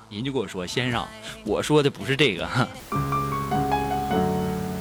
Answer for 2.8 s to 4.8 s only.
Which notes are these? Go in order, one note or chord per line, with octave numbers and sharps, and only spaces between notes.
C#2 C#3 G#3 D6
D6
C#6
C#2 C#3 G#3 F#5
G#5
F#5
F#2 D3 F#3 A3 F#5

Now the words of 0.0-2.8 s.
人就跟我说：“先生，我说的不是这个，